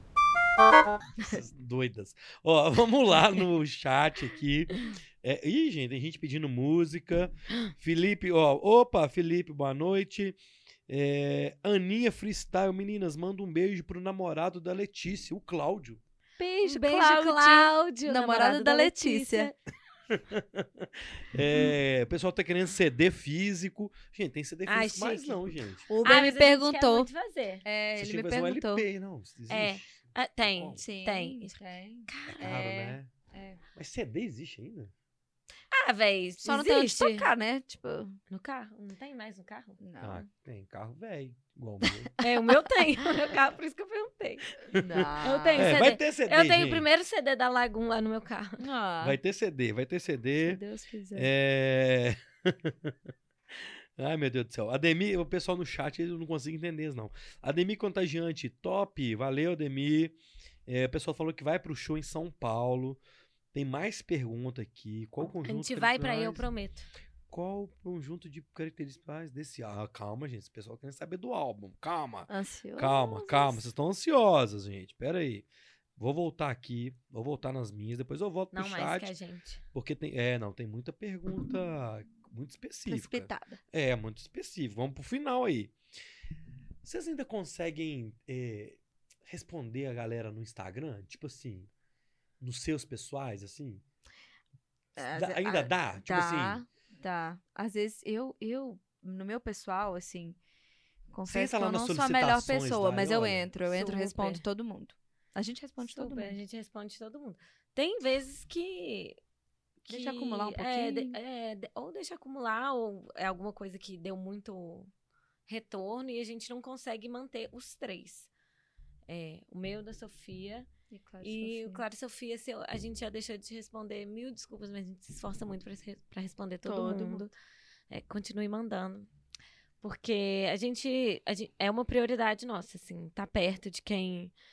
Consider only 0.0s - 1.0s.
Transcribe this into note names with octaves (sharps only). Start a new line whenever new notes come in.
D6
F5
A3 G5 D6
D#4 B4 C#5 C6
G#3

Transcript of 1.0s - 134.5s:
essas doidas. Ó, vamos lá no chat aqui. É, ih, gente, tem gente pedindo música. Felipe, ó, opa, Felipe, boa noite. É, Aninha Freestyle, meninas, manda um beijo pro namorado da Letícia, o Cláudio. Beijo, Um beijo, Cláudio. Cláudio, namorado da Letícia. É, o pessoal tá querendo CD físico. Gente, tem CD Ai, físico, mas chique. não, gente. O Ah, Uber me mas a gente quer perguntou. muito fazer. É, Você ele me fazer um perguntou. LP, não? Existe. É. Ah, tem, Como? Sim, tem. tem. É caro, É, né? é. Mas CD existe ainda? Ah, véi, Só não tem onde tocar, né? Tipo, No carro? Não tem mais no carro? não. Ah, tem carro velho, igual o meu. É, o meu tem. O meu carro, por isso que eu perguntei. não. Eu tenho É, CD. vai ter CD, Eu tenho gente. o primeiro CD da Lagoon lá no meu carro. Ah, Vai ter CD, vai ter se CD. Deus quiser. É... Ai, meu Deus do céu. Ademir, o pessoal no chat, eu não consigo entender isso, não. Ademir Contagiante, top. Valeu, Ademir. É, o pessoal falou que vai pro show em São Paulo. Tem mais pergunta aqui. Qual A conjunto? gente vai tradicionais- eu prometo. qual o conjunto de características desse. Ah, calma, gente. Esse pessoal querendo saber do álbum. Calma. Ansioso. Calma, calma. Vocês estão ansiosas, gente. Pera aí. Vou voltar aqui, vou voltar nas minhas, depois eu volto Não pro mais chat. que a gente. Porque tem. É, não, tem muita pergunta muito específica. Precipitada. É, muito específico. Vamos pro final aí. Vocês ainda conseguem é, responder a galera no Instagram? Tipo assim, nos seus pessoais, assim? Dá- ve- ainda ah, dá? Tipo Dá, assim, dá. Às vezes eu, eu, no meu pessoal, assim, confesso que eu não sou a melhor pessoa, mas eu olha, entro, eu entro e respondo todo mundo. A gente responde todo Super, a mundo. gente responde todo mundo. Tem vezes que. que Deixa acumular um é, de- pouquinho. é, de- ou deixa acumular, ou é alguma coisa que deu muito retorno e a gente não consegue manter os três. É, o meu da Sofia E, claro, e Sofia. o Claro e Sofia, se eu- a gente já deixou de responder mil desculpas, mas a gente se esforça muito para responder todo, Todo mundo. É, continue mandando. Porque a gente, a gente- É uma prioridade nossa, assim, tá perto de quem